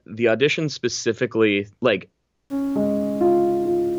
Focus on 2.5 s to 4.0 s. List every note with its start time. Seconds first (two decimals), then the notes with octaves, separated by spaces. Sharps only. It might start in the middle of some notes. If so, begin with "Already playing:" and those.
Already playing: C#4
2.75 G#3
3.21 F4
3.65 F4